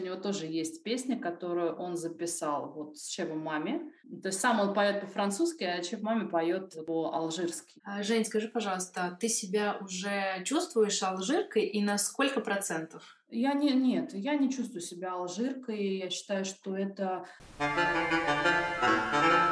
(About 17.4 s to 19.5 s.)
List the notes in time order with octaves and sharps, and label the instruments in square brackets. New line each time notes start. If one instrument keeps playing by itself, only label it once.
[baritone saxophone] D3 [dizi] F5
[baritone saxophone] F3 [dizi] E5
[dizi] D5
[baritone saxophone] E3
[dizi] C5
[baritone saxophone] E3 [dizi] B4
[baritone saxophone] D3 [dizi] D5
[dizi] D5
[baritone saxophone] F3
[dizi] E5
F5
F6
[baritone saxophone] B2 [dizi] E6
[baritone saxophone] A2
[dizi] F6
[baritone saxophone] D3 [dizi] E6
[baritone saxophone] E3
F3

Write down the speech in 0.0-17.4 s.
него тоже есть песня, которую он записал вот с Чебом Мами. То есть сам он поет по-французски, а Чеб Мами поет по-алжирски. А, Жень, скажи, пожалуйста, ты себя уже чувствуешь алжиркой и на сколько процентов? Я не, нет, я не чувствую себя алжиркой. Я считаю, что это